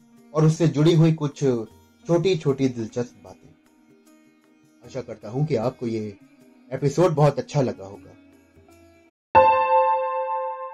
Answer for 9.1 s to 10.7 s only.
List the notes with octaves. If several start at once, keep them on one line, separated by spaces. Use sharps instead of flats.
C5 A5